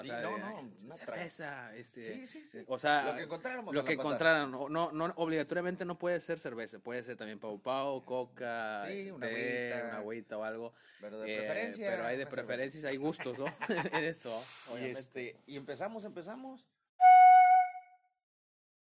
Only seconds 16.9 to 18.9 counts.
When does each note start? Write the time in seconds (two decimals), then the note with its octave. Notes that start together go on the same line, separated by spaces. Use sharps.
17.00 F#5